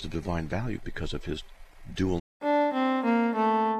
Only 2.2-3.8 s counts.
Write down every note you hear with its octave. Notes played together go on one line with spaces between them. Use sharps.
D4
C4
A#3
A3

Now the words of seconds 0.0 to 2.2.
the divine value because of his dual